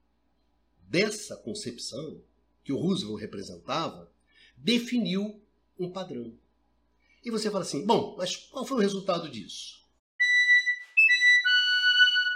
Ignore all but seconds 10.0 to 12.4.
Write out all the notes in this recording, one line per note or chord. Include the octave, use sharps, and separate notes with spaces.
B6
E7
B6
F#6